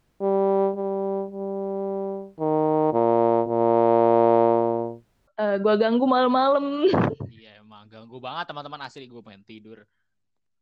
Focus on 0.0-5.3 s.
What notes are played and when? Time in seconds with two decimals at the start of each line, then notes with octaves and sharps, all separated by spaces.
0.21 G3
0.76 G3
1.31 G3
2.39 D#3
2.93 A#2
3.48 A#2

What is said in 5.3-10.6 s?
Eh, gua ganggu malam-malam. Iya, emang ganggu banget teman-teman asli gue pengen tidur.